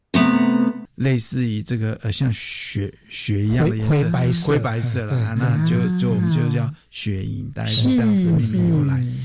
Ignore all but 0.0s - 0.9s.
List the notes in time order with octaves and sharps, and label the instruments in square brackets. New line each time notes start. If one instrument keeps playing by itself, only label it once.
[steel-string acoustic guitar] C3 A3 B3 A#5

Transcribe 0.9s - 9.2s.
类似于这个呃像雪雪一样的颜色，灰白色，灰白色了。那就就我们就叫雪萤，大概是这样子命名由来，